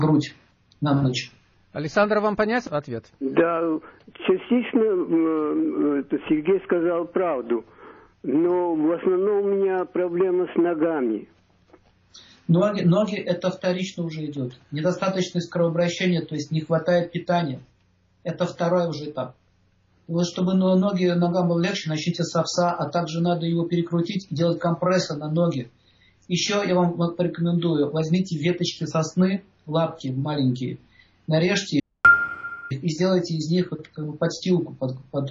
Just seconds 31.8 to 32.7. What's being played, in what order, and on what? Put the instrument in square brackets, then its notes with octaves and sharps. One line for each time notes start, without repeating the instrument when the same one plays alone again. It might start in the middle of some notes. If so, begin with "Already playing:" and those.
[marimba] F6